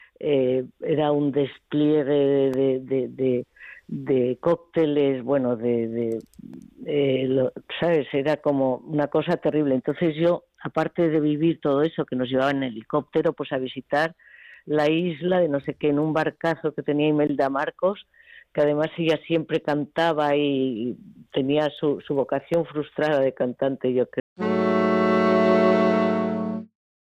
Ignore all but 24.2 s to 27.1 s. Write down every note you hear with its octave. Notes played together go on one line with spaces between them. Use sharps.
G#2 F#3 A3